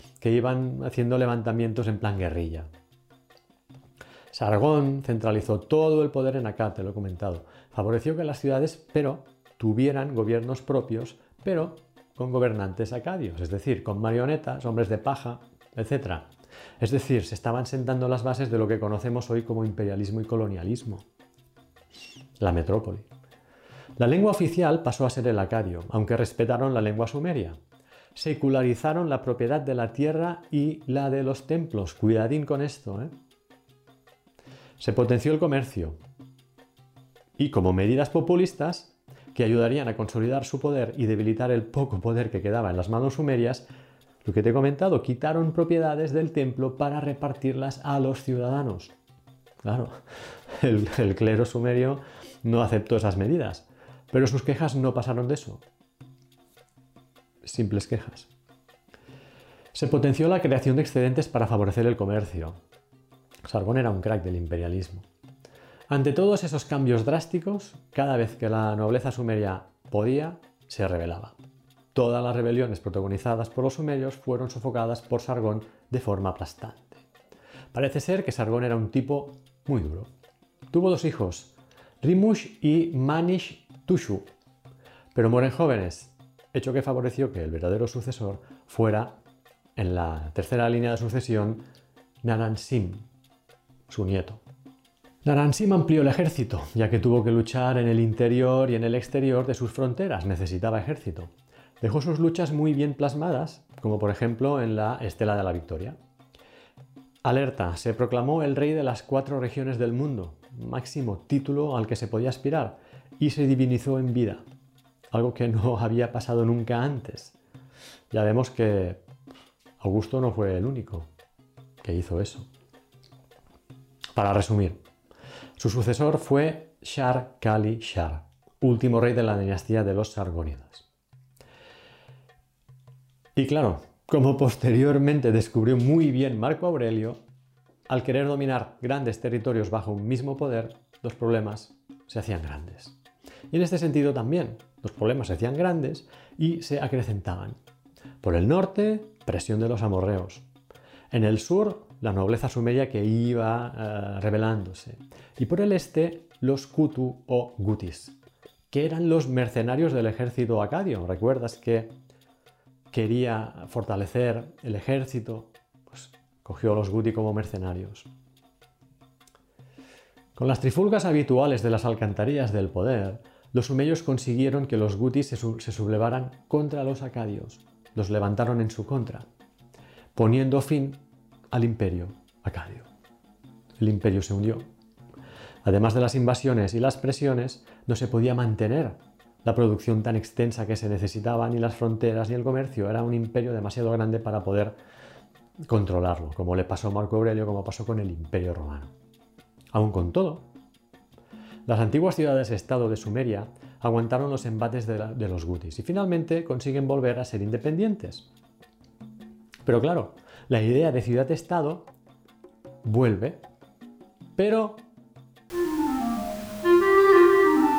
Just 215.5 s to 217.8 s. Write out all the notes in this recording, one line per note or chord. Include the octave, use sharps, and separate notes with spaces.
F4
D#4
D4
C4
A#3
G#3
F4
G4
G4
G4
F4
G4
D#4
C4
D4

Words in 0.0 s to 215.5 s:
que iban haciendo levantamientos en plan guerrilla. Sargón centralizó todo el poder en Akkad, te lo he comentado. Favoreció que las ciudades, pero, tuvieran gobiernos propios, pero con gobernantes acadios, es decir, con marionetas, hombres de paja, etc. Es decir, se estaban sentando las bases de lo que conocemos hoy como imperialismo y colonialismo. La metrópoli. La lengua oficial pasó a ser el acadio, aunque respetaron la lengua sumeria. Secularizaron la propiedad de la tierra y la de los templos. Cuidadín con esto, ¿eh? Se potenció el comercio y como medidas populistas que ayudarían a consolidar su poder y debilitar el poco poder que quedaba en las manos sumerias, lo que te he comentado, quitaron propiedades del templo para repartirlas a los ciudadanos. Claro, el, el clero sumerio no aceptó esas medidas, pero sus quejas no pasaron de eso. Simples quejas. Se potenció la creación de excedentes para favorecer el comercio. Sargón era un crack del imperialismo. Ante todos esos cambios drásticos, cada vez que la nobleza sumeria podía, se rebelaba. Todas las rebeliones protagonizadas por los sumerios fueron sofocadas por Sargón de forma aplastante. Parece ser que Sargón era un tipo muy duro. Tuvo dos hijos, Rimush y Manish Tushu, pero mueren jóvenes, hecho que favoreció que el verdadero sucesor fuera, en la tercera línea de sucesión, Naransim, su nieto. Naransim amplió el ejército, ya que tuvo que luchar en el interior y en el exterior de sus fronteras, necesitaba ejército. Dejó sus luchas muy bien plasmadas, como por ejemplo en la Estela de la Victoria. Alerta, se proclamó el rey de las cuatro regiones del mundo, máximo título al que se podía aspirar, y se divinizó en vida, algo que no había pasado nunca antes. Ya vemos que Augusto no fue el único que hizo eso. Para resumir, su sucesor fue Shar Kali Shar, último rey de la dinastía de los Sargónidas. Y claro, como posteriormente descubrió muy bien Marco Aurelio, al querer dominar grandes territorios bajo un mismo poder, los problemas se hacían grandes. Y en este sentido también, los problemas se hacían grandes y se acrecentaban. Por el norte, presión de los amorreos. En el sur, la nobleza sumeria que iba eh, rebelándose. Y por el este, los Kutu o Gutis, que eran los mercenarios del ejército acadio. ¿Recuerdas que quería fortalecer el ejército? Pues cogió a los Guti como mercenarios. Con las trifulgas habituales de las alcantarillas del poder, los sumerios consiguieron que los Gutis se sublevaran contra los acadios, los levantaron en su contra, poniendo fin al imperio acadio. El imperio se hundió. Además de las invasiones y las presiones, no se podía mantener la producción tan extensa que se necesitaba, ni las fronteras, ni el comercio. Era un imperio demasiado grande para poder controlarlo, como le pasó a Marco Aurelio, como pasó con el imperio romano. Aún con todo, las antiguas ciudades-estado de Sumeria aguantaron los embates de, de los gutis y finalmente consiguen volver a ser independientes. Pero claro, la idea de ciudad-estado vuelve, pero